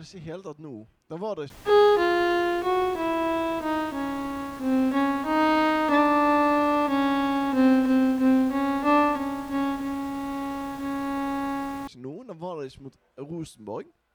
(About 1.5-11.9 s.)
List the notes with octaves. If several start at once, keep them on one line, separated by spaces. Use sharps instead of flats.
G#4
F4
F#4
E4
D#4
C#4
C4
C#4
D#4
D4
C#4
C4
C4
C4
C#4
D4
C#4
C#4
C#4
C#4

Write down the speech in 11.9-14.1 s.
ikke nå. Den var det ikke mot Rosenborg,